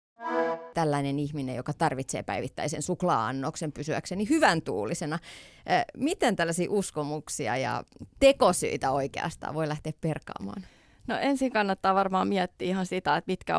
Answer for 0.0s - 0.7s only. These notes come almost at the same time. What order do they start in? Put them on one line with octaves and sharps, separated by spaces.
A#3 E4 B3 E3